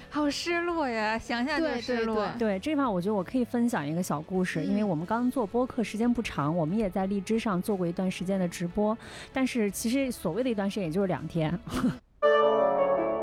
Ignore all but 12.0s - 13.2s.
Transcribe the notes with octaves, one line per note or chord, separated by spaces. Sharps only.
A3 D5
C#3
F#3
D2 C#5
A3 E4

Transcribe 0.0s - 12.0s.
好失落呀，想想就失落。对对这地方，我觉得我可以分享一个小故事，嗯因为我们刚做播客时间不长，我们也在荔枝上做过一段时间的直播，但是其实所谓的一段时间也就是两天，